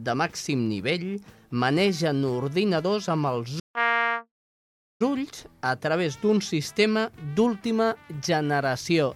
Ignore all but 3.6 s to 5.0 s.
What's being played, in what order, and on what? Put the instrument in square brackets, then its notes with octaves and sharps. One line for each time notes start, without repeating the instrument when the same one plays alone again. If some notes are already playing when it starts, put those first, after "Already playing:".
[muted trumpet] A#3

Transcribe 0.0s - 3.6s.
de màxim nivell manegen ordinadors amb els